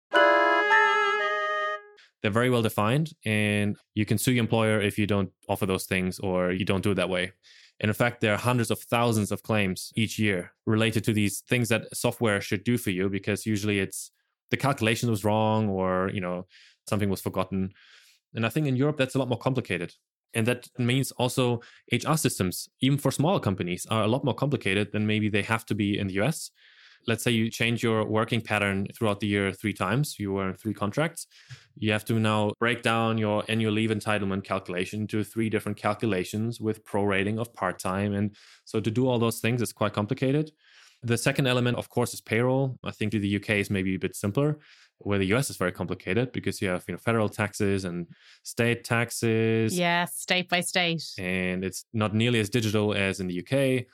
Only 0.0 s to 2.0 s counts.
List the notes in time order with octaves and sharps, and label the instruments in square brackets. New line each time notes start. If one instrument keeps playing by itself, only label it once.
[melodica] E4 F4 [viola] G#4 [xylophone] D5 F#6 F#7
[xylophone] A5 A6 A#6 [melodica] E6
[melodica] D#5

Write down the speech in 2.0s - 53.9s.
they're very well defined and you can sue your employer if you don't offer those things or you don't do it that way. And in fact, there are hundreds of thousands of claims each year related to these things that software should do for you because usually it's the calculation was wrong or, you know, something was forgotten. And I think in Europe, that's a lot more complicated. And that means also HR systems, even for smaller companies, are a lot more complicated than maybe they have to be in the US let's say you change your working pattern throughout the year three times, you were in three contracts. You have to now break down your annual leave entitlement calculation to three different calculations with prorating of part time. And so to do all those things is quite complicated. The second element, of course, is payroll. I think the UK is maybe a bit simpler where the US is very complicated because you have you know federal taxes and state taxes. Yeah, state by state. And it's not nearly as digital as in the UK.